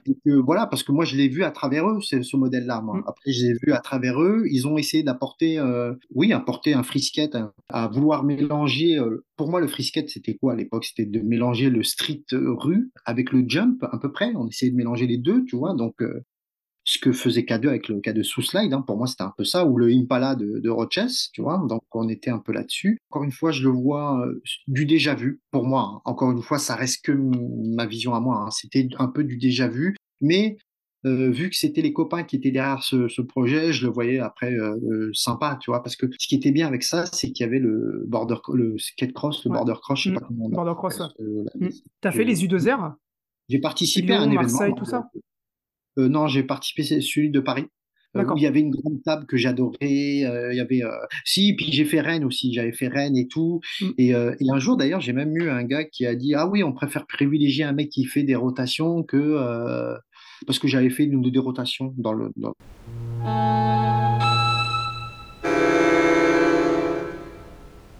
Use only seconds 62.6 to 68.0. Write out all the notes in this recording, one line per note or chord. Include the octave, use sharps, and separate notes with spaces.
A#2
A3 G#5
E6
G2 C#3 E3 F3 E4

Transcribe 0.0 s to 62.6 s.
Et que, voilà, parce que moi, je l'ai vu à travers eux, ce, modèle-là. Mm. Après, je l'ai vu à travers eux. Ils ont essayé d'apporter, euh, oui, apporter un frisket, à, vouloir mélanger. pour moi, le frisket, c'était quoi à l'époque? C'était de mélanger le street rue avec le jump, à peu près. On essayait de mélanger les deux, tu vois. Donc, ce que faisait K2 avec le K2 sous slide. Hein. Pour moi, c'était un peu ça, ou le Impala de, de Roches, tu vois. Donc, on était un peu là-dessus. Encore une fois, je le vois euh, du déjà vu. Pour moi, hein. encore une fois, ça reste que ma vision à moi. Hein. C'était un peu du déjà vu, mais euh, vu que c'était les copains qui étaient derrière ce, ce projet, je le voyais après euh, sympa, tu vois, parce que ce qui était bien avec ça, c'est qu'il y avait le border, le skate cross, le border cross, je sais mmh. pas comment on Border cross. Mmh. T'as fait les U2R J'ai participé à un événement. Marseille, tout ça? Euh, non, j'ai participé à celui de Paris. Euh, où il y avait une grande table que j'adorais. Euh, il y avait, si, puis j'ai fait Rennes aussi. J'avais fait Rennes et tout. Mm. Et, et, un jour d'ailleurs, j'ai même eu un gars qui a dit ah oui, on préfère privilégier un mec qui fait des rotations que parce que j'avais fait une ou deux rotations dans le